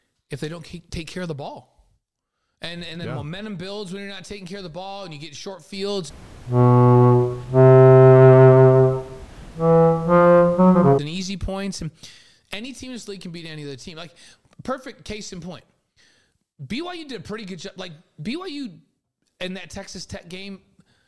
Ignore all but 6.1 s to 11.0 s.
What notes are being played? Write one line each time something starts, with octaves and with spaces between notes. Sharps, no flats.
B2
C3
E3
F3
F#3
F3
C#3